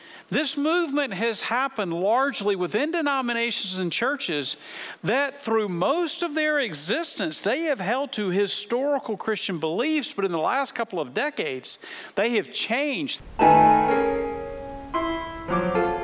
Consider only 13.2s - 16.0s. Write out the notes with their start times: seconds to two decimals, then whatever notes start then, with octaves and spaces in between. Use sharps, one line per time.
13.39 D#3 A3 B4 G#5 A5
13.88 C#4 G#4 A#4
14.94 E4 C6
15.48 F3 F#3 D6
15.75 F4 A4